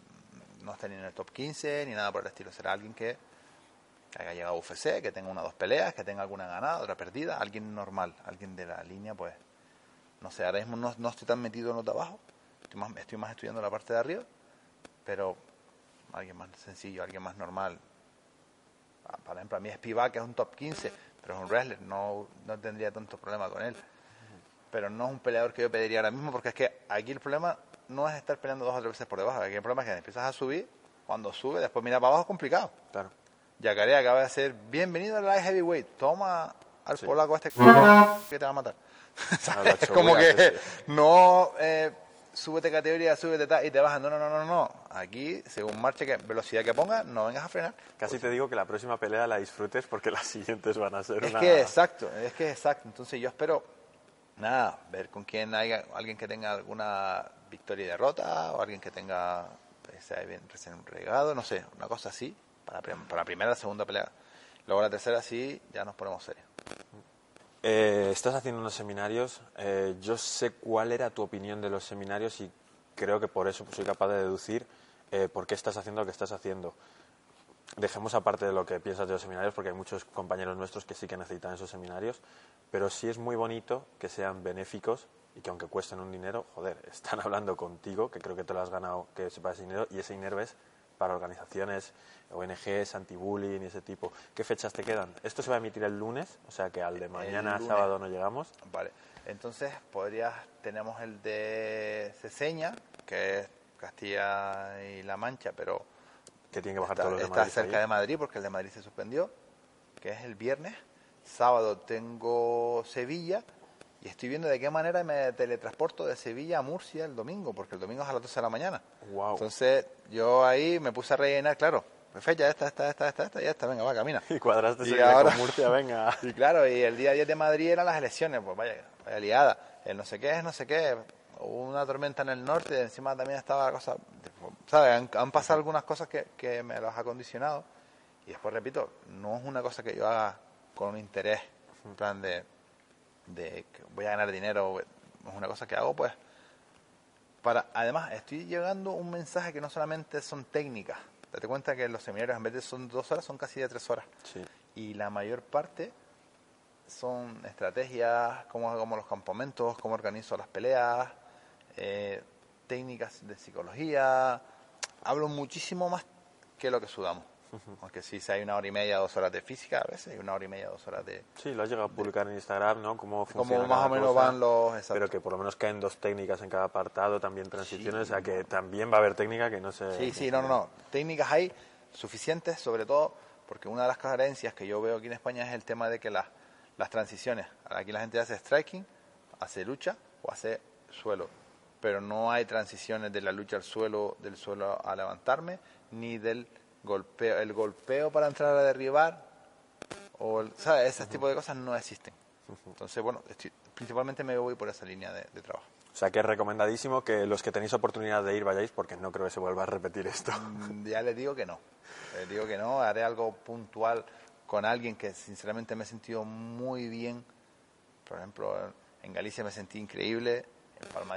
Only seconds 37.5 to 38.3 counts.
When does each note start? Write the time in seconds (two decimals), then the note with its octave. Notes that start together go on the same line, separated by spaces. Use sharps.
37.58 B2
37.65 A#3
37.72 C#3
37.80 G#3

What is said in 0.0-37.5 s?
mm, no esté ni en el top 15 ni nada por el estilo. Será alguien que haya llegado UFC, que tenga una o dos peleas, que tenga alguna ganada, otra perdida. Alguien normal, alguien de la línea, pues... No sé, ahora mismo no, no estoy tan metido en los de abajo. Estoy más, estoy más estudiando la parte de arriba. Pero alguien más sencillo, alguien más normal. Ah, Por ejemplo, a mí Spivak es un top 15, pero es un wrestler, no, no tendría tanto problema con él. Pero no es un peleador que yo pediría ahora mismo, porque es que aquí el problema no es estar peleando dos o tres veces por debajo. Aquí el problema es que empiezas a subir, cuando sube, después mira para abajo es complicado. Claro. Yacaré acaba de ser bienvenido al light heavyweight, toma al Sí. polaco este